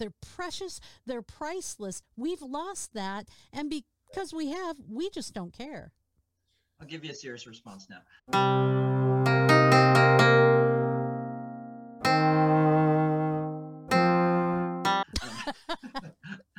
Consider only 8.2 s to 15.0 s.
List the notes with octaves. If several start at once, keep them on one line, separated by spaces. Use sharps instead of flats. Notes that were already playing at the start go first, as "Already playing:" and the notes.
C3 G3
A#3
D#4
C4
A#3
A#3
D#3 C4
F3 C4
G3